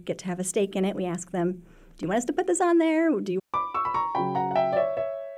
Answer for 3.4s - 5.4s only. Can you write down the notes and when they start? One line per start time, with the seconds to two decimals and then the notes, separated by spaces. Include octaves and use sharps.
3.54 B5 D6
3.74 C#6 E6
3.85 B5
3.94 A#5 C#6
4.15 C#3 F#3 G5 B5
4.35 F#5 A#5
4.51 F#5
4.56 E5 G5
4.72 D5
4.76 C#5 E5
4.97 C#5 E5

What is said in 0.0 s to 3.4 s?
get to have a stake in it. We ask them, do you want us to put this on there? Do you